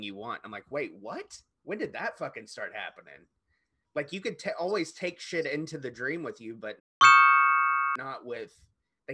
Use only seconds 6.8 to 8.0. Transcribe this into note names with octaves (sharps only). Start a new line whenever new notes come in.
C#6 D#6 F6 G6 C#7 E7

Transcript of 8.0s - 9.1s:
not with they